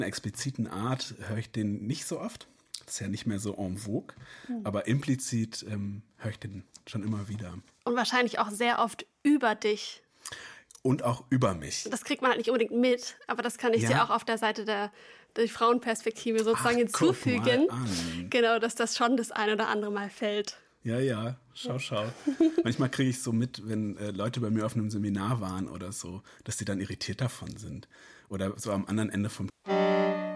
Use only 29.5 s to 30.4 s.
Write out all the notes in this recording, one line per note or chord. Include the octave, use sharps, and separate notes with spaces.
F#3 G3 D4 D#5